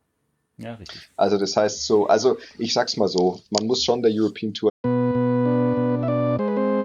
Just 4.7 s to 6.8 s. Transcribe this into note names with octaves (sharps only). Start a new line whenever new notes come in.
B2 B3 B4
B2
D4
B2
E5
D4 D5
G#3 C5
B4
C4 C5